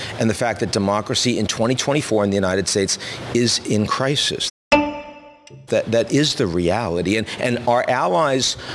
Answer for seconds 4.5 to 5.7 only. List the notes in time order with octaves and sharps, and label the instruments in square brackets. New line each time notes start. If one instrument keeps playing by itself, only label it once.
[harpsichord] D4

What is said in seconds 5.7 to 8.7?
That, that is the reality. And, and our allies